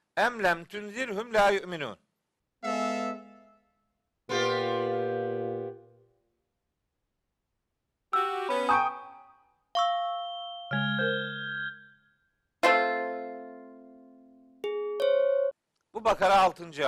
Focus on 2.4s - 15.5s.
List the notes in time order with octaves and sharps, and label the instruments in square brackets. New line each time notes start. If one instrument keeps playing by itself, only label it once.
[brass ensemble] G#3 B3 [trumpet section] A4 E5 F5
[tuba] A#2 [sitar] B3 F4 G4
[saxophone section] F#4 G4 [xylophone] E6
[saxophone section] B3 C#4 [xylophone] B5
[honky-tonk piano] G5 C#6 D#6 [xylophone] G#5 A#5 G6
[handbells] F5 C#6 E6 [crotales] G7
[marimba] C#3 G#3 [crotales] F6 G#6
[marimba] A#4 C5 [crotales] G6
[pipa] A3 C4 F4
[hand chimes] G#4
C5 C#5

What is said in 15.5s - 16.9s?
Bu Bakara 6.